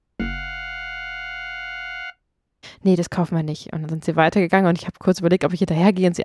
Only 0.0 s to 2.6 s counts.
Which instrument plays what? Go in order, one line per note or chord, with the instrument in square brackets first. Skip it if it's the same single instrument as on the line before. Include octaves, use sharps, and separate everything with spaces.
[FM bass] F#1 [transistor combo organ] F5 F#5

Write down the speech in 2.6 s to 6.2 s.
Nee, das kaufen wir nicht. Und dann sind sie weitergegangen und ich habe kurz überlegt, ob ich hinterhergehe und sie